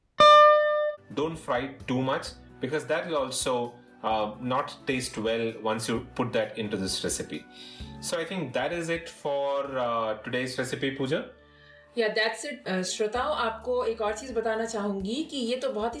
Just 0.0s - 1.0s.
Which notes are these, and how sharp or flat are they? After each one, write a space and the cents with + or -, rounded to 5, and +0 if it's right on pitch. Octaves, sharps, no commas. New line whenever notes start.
D5 +35